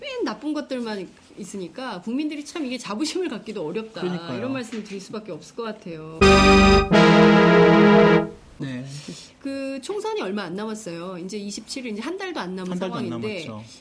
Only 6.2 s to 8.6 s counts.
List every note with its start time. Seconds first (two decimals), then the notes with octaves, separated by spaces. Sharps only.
6.21 G1 D2 G3 G4 D#6 D#7
6.91 E3 F3 G#3 E4 G#4 A#4